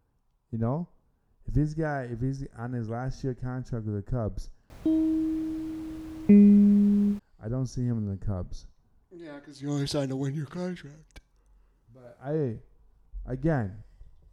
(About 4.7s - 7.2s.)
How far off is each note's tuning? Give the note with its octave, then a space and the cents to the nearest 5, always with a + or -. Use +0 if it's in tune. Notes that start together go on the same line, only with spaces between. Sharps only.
D#4 +35
G#3 -30